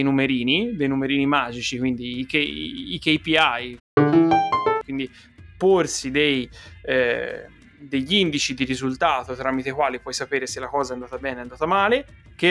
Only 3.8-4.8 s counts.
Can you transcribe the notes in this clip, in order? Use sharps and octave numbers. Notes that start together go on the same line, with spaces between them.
D3
E3
G5
C6
A4